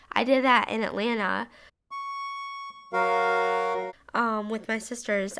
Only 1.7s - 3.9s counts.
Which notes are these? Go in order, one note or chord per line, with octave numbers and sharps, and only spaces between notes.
C#6
F#3 F#4 A#4 F5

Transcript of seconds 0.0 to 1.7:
I did that in Atlanta